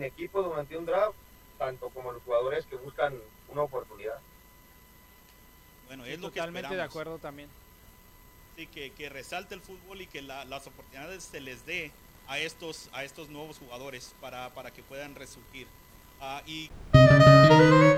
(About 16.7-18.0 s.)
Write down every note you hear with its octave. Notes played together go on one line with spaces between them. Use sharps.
C3 D#5
C#3 D5
D#5
C#3
D#3
A#4
B4
C5
C#5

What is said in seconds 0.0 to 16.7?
equipo durante un draft, tanto como los jugadores que buscan una oportunidad. Bueno, Sí, es lo que totalmente de acuerdo también. Sí, que, que resalte el fútbol y que la- las oportunidades se les dé a estos, a estos nuevos jugadores para, para que puedan resurgir. Ah, ¿Y